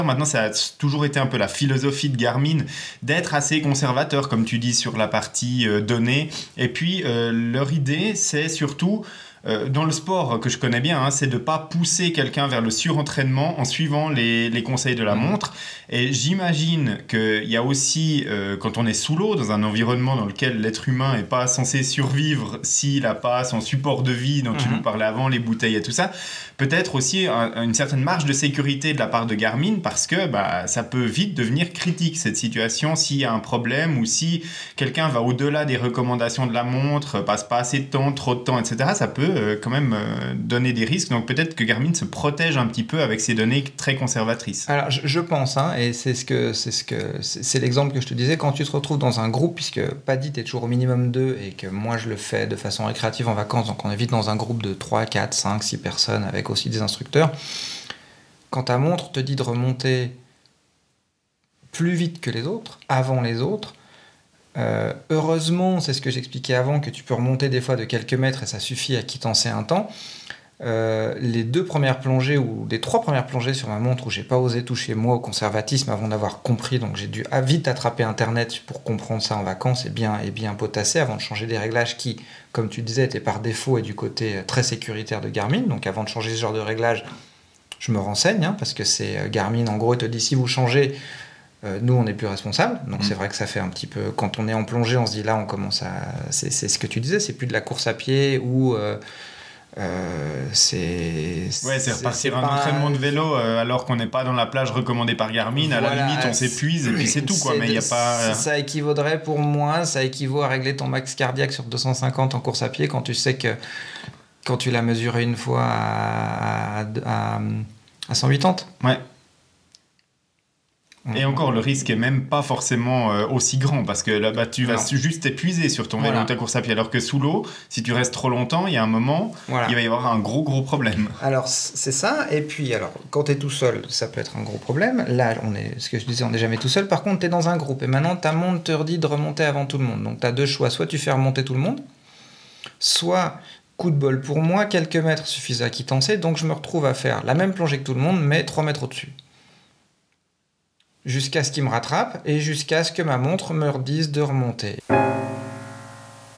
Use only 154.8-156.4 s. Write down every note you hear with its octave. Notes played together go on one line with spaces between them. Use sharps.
A1 C3 G#5